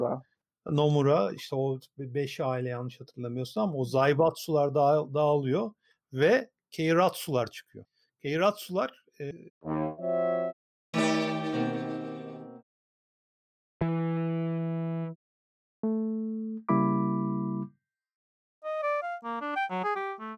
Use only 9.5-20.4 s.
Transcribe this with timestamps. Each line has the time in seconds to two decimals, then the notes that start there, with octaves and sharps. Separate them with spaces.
9.64 D#2
9.99 F3 C4 F#4 C#5 E5
10.94 D#3 A3 G4 C#5 D5
11.52 B2 A#3 C4
13.81 E3
15.83 A3
16.69 C#3 G3 A#3 E4 B5 D6
18.64 D#5
18.83 D5
19.03 F5
19.24 A#3
19.41 D4
19.56 G5
19.71 F#3
19.84 G#4
19.96 G4
20.20 A3